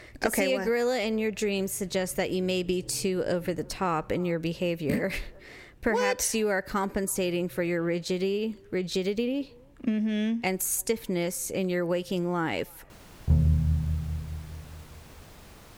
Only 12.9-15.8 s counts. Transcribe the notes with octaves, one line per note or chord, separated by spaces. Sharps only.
E1 D#2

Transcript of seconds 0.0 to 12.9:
To Okay, see a gorilla in your dreams suggests that you may be too over the top in your behavior. Perhaps you are compensating for your rigidity, rigidity, Mm-hmm. and stiffness in your waking life.